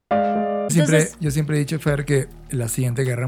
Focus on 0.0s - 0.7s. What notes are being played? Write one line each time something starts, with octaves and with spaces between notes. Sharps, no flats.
G#3 D5 F5
G#3